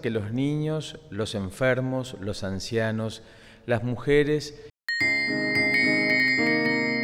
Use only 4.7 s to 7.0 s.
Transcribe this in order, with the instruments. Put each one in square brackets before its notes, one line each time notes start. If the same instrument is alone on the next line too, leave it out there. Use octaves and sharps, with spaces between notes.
[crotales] A#6
[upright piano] C#2 [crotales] C7
[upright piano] C3 D#3 G#3
[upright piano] C#2 [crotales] C7
[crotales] A#6 C#7
[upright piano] C3 D#3 G#3
[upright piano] C3 [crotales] A#6 C#7
[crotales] A#6
C7
[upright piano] D#3 A#3 D#4
[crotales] A#6 C#7
[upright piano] C3 [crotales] A#6 C#7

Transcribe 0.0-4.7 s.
que los niños, los enfermos, los ancianos, las mujeres